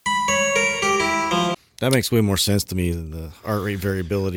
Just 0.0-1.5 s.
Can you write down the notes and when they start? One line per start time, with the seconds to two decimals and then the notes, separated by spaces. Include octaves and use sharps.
0.06 B5
0.28 C#5
0.56 A#4
0.82 G4
1.00 E4
1.31 F3